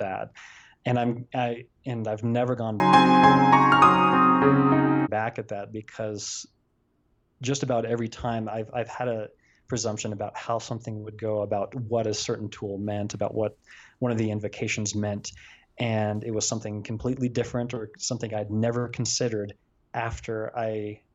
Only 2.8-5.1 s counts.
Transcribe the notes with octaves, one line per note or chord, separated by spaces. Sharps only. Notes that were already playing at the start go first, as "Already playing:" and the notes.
Already playing: C#3 F#3 D#4 G#5 A#5 C6
C4 G#5 C6
C#3 G#5 C6
D#4 A#5 C#6
F6
F#3 C6 D#6
C4
C#3
D#4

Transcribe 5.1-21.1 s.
back at that because just about every time I've I've had a presumption about how something would go about what a certain tool meant about what one of the invocations meant and it was something completely different or something I'd never considered after I